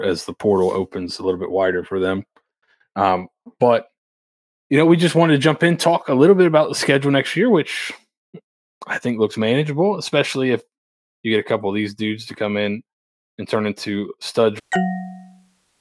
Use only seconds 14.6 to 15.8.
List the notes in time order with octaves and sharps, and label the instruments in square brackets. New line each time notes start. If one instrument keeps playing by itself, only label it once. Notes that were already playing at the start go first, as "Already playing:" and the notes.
[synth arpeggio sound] F#3 F5 F#5 A#6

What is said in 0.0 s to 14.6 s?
as the portal opens a little bit wider for them. Um, but you know, we just wanted to jump in, talk a little bit about the schedule next year, which I think looks manageable, especially if you get a couple of these dudes to come in and turn into studs